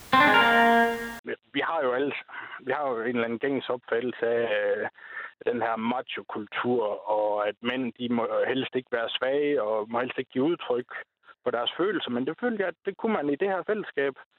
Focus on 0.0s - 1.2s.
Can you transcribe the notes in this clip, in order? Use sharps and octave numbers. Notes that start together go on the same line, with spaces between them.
C4
D4
G#3
A#4
A#3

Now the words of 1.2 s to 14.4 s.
vi har jo alle, vi har jo en eller anden gængs opfattelse af øh, den her macho-kultur, og at mænd, de må helst ikke være svage, og må helst ikke give udtryk på deres følelser, men det følte jeg, at det kunne man i det her fællesskab,